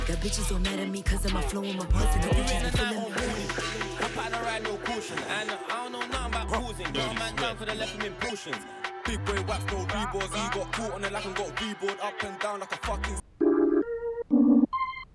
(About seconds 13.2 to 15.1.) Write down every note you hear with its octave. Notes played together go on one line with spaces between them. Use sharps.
D4 E4 F4 G4 G#4
A#4
A#3 B3 C#4 D4
C6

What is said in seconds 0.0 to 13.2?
Got bitches all mad at me cause of my flow and my bars and the bitches be feeling me. Up on the ride, no cushion. And I don't know nothing about cruising. Got a man down for the left him in potions. Big boy waps, no reboards. He got caught on the lap and got reboard up and down like a fucking